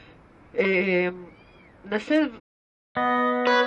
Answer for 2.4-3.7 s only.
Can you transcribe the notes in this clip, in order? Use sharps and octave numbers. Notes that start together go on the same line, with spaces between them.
B3 D#5
B4 C#5